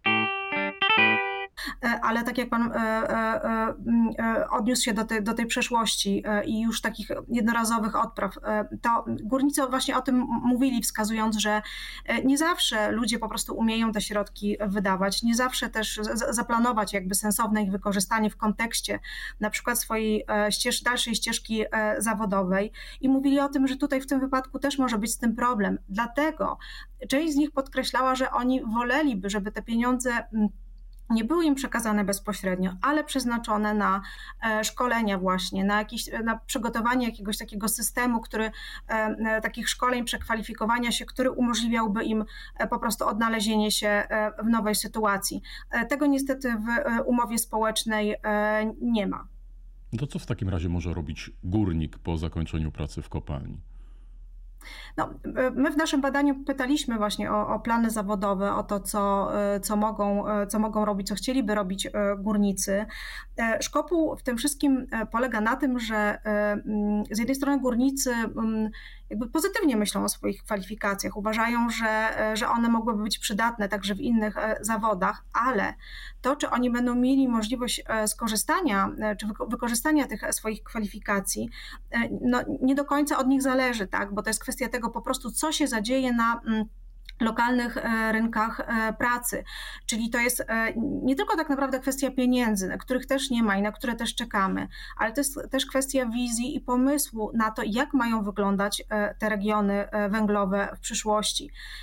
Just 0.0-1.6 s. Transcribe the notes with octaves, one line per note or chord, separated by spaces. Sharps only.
A2 G4
G3 D4
G4
A4
A2 G4 B4